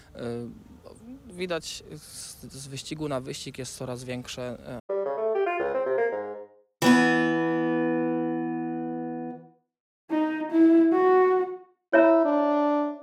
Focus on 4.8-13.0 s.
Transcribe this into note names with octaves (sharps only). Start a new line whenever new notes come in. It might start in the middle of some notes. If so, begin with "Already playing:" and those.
G3
C#3
A3
G4
F4
C#2
C4
C3
A#3
G#2
E3 B3 B4
D#4
E4
F#4
E4 C#5 E5 A#5
D4